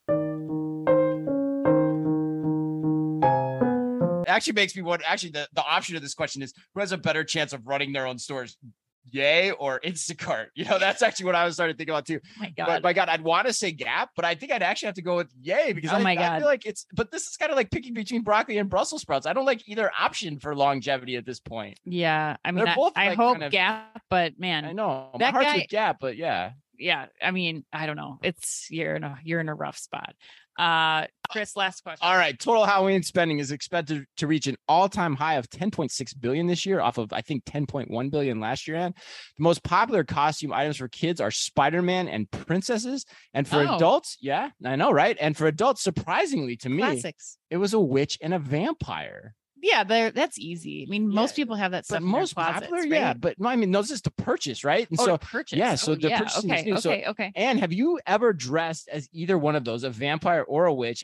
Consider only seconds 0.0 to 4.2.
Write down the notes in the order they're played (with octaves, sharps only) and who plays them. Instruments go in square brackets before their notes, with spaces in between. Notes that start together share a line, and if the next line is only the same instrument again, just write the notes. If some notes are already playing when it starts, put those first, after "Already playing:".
[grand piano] D#3 D5
D#3
D#3 C5
C#4
D#3 C5
D#3
D#3
D#3
C3 G#5
B3
F3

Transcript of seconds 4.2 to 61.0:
Actually makes me wonder. Actually, the, the option of this question is who has a better chance of running their own stores, Ye or Instacart. You know, that's actually what I was starting to think about too. Oh my God. But my God, I'd want to say Gap, but I think I'd actually have to go with Ye oh because oh I, my God. I feel like it's, but this is kind of like picking between broccoli and Brussels sprouts. I don't like either option for longevity at this point. Yeah. I mean, I, both I, like hope kind of, Gap, but man, I know that my heart's guy, with Gap, but yeah. Yeah. I mean, I don't know. It's, you're in a, you're in a rough spot. Uh, Chris, last question. All right, total Halloween spending is expected to reach an all-time high of 10.6 billion this year, off of I think 10.1 billion last year. And the most popular costume items for kids are Spider-Man and princesses, and for oh. adults, yeah, I know, right? And for adults, surprisingly to me, Classics. it was a witch and a vampire. Yeah, that's easy. I mean, yeah. most people have that stuff. But most closets, popular, right? yeah. But I mean, those is to purchase, right? And oh, so purchase. Yeah, so oh, the yeah. purchase okay, new. Okay, so, okay. And have you ever dressed as either one of those, a vampire or a witch?